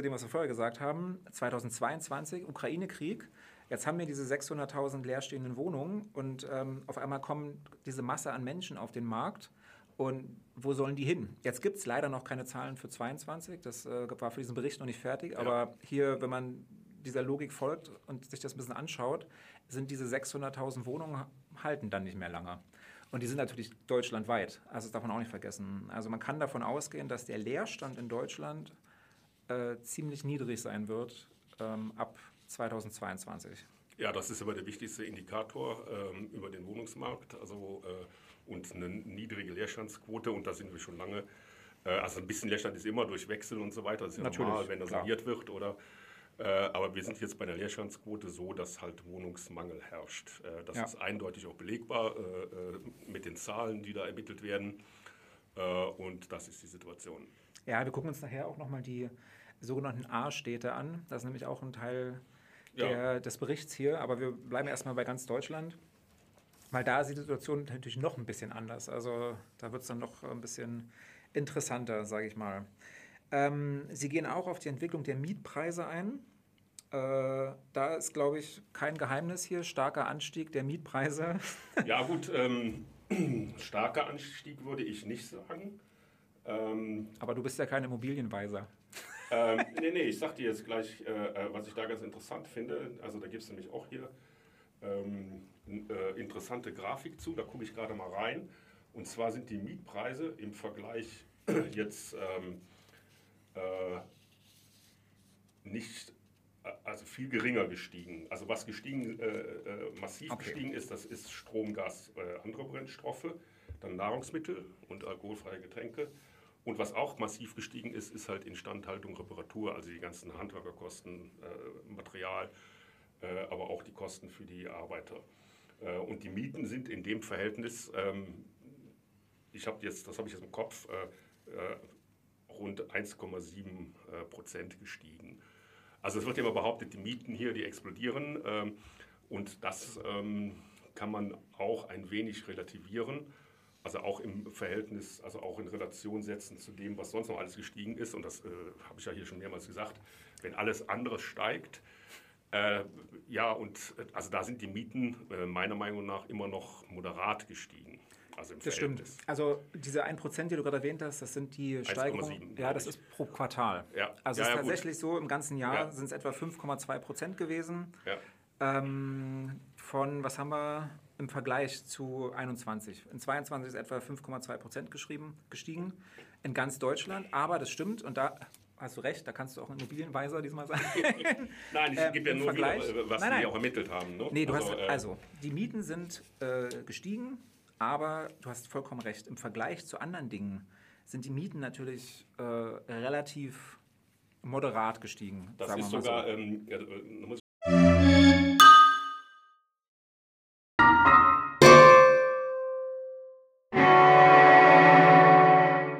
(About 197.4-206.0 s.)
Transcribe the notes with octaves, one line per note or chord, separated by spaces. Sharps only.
F2 D5 E5
C#4 G#6 A6 C#7
D#6 G6 F#7
A#5 D6 F6 A#6
C6 D#6 E6 A#6
C5 D5 C#6 D6
D3 E3 C#4 F#4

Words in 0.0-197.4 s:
dem, was wir vorher gesagt haben. 2022, Ukraine-Krieg. Jetzt haben wir diese 600.000 leerstehenden Wohnungen und ähm, auf einmal kommen diese Masse an Menschen auf den Markt. Und wo sollen die hin? Jetzt gibt es leider noch keine Zahlen für 22. Das äh, war für diesen Bericht noch nicht fertig. Aber ja. hier, wenn man dieser Logik folgt und sich das ein bisschen anschaut, sind diese 600.000 Wohnungen halten dann nicht mehr lange. Und die sind natürlich deutschlandweit. Also das darf man auch nicht vergessen. Also man kann davon ausgehen, dass der Leerstand in Deutschland äh, ziemlich niedrig sein wird ähm, ab 2022. Ja, das ist aber der wichtigste Indikator ähm, über den Wohnungsmarkt. Also äh, und eine niedrige Leerstandsquote und da sind wir schon lange. Äh, also ein bisschen Leerstand ist immer durch Wechsel und so weiter. Das ist ja Natürlich, normal, wenn er saniert wird oder äh, aber wir sind jetzt bei der Leerstandsquote so, dass halt Wohnungsmangel herrscht. Äh, das ja. ist eindeutig auch belegbar äh, mit den Zahlen, die da ermittelt werden. Und das ist die Situation. Ja, wir gucken uns nachher auch nochmal die sogenannten A-Städte an. Das ist nämlich auch ein Teil der, ja. des Berichts hier. Aber wir bleiben erstmal bei ganz Deutschland. Weil da ist die Situation natürlich noch ein bisschen anders. Also da wird es dann noch ein bisschen interessanter, sage ich mal. Ähm, Sie gehen auch auf die Entwicklung der Mietpreise ein. Äh, da ist, glaube ich, kein Geheimnis hier, starker Anstieg der Mietpreise. Ja gut, ähm, starker Anstieg würde ich nicht sagen. Ähm, Aber du bist ja kein Immobilienweiser. Ähm, nee, nee, ich sag dir jetzt gleich, äh, äh was ich da ganz interessant finde. Also da gibt es nämlich auch hier ähm, äh, interessante Grafik zu, da gucke ich gerade mal rein. Und zwar sind die Mietpreise im Vergleich jetzt ähm, äh, nicht, also viel geringer gestiegen. Also was gestiegen, äh, äh, massiv okay. gestiegen ist, das ist Strom, Gas, äh, andere Brennstoffe, dann Nahrungsmittel und alkoholfreie Getränke. Und was auch massiv gestiegen ist, ist halt Instandhaltung, Reparatur, also die ganzen Handwerkerkosten, äh, Material, äh, aber auch die Kosten für die Arbeiter. und die Mieten sind in dem Verhältnis, ähm, ich habe jetzt, das habe ich jetzt im Kopf, rund 1,7 äh, Prozent gestiegen. Also es wird immer behauptet, die Mieten hier, die explodieren. Ähm, und das ähm, kann man auch ein wenig relativieren. Also auch im Verhältnis, also auch in Relation setzen zu dem, was sonst noch alles gestiegen ist. Und das äh, habe ich ja hier schon mehrmals gesagt. Wenn alles andere steigt, äh, ja, und äh, also da sind die Mieten äh, meiner Meinung nach immer noch moderat gestiegen. Also das stimmt. Also diese 1%, die du gerade erwähnt hast, das sind die Steigerungen. Ja, das ist pro Quartal. Ja. Also ja, es ist ja, tatsächlich gut. so, im ganzen Jahr ja. sind es etwa 5,2% gewesen. Ja. Ähm, von, was haben wir im Vergleich zu 21? In 22 ist etwa 5,2% gestiegen in ganz Deutschland. Aber das stimmt und da hast du recht, da kannst du auch ein Immobilienweiser diesmal sein. nein, ich ähm, gebe ja nur Vergleich. wieder, was nein, nein. die auch ermittelt haben. Ne? Nee, du also, hast, äh, also, die Mieten sind äh, gestiegen aber du hast vollkommen recht, im Vergleich zu anderen Dingen sind die Mieten natürlich äh, relativ moderat gestiegen. Das ist sogar, so. ähm, ja, da muss